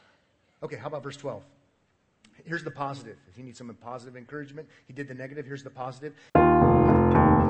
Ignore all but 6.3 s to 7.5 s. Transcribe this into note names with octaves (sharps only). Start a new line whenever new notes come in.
D#2 F4
F1
F1
D#2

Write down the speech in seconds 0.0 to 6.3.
Okay, how about verse 12? Here's the positive. If you need some positive encouragement, he did the negative. Here's the positive.